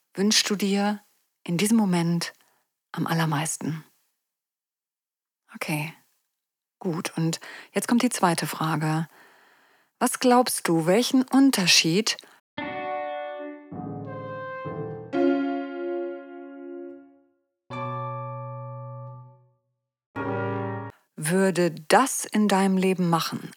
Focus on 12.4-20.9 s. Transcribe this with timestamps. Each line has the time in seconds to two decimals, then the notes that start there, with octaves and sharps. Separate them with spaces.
12.58 D4 F#4
13.72 A1 D3 G#3
14.06 C5
14.65 D#1 E3 A4
15.13 C#4 F4
17.70 B2 C#5 A5 D6
20.16 A2 C#3 G3 C#4 A#4